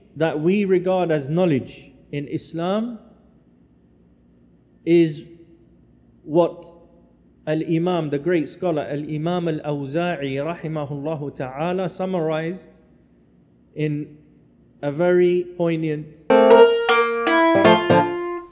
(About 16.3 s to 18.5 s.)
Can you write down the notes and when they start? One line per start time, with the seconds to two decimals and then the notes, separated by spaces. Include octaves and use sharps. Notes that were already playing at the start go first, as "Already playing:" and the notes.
Already playing: A3 A#3 C4
16.50 A#4
16.89 A#3
17.27 E4
17.55 G3
17.64 F3 A3 F4
17.90 D3 F3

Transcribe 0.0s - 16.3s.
that we regard as knowledge in Islam is what Al Imam, the great scholar Al Imam Al Awza'i, rahimahullah ta'ala, summarized in a very poignant